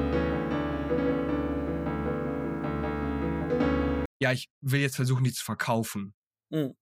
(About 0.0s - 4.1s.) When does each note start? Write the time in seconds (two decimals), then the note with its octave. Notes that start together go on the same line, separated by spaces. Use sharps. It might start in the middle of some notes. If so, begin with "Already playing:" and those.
Already playing: D2 C#3 B3
0.13 E3 C#4
0.32 D2
0.51 D2 D4
0.70 C#3
0.89 E3 B3
0.98 C#4
1.05 D2 B3
1.28 D2 D4
1.48 C#3
1.67 E3
1.86 D2
2.06 D2 B3
2.25 C#3
2.44 E3
2.64 D2
2.83 D2
3.02 C#3
3.22 E3
3.41 D2
3.50 B3
3.60 D2 C#4
3.80 C#3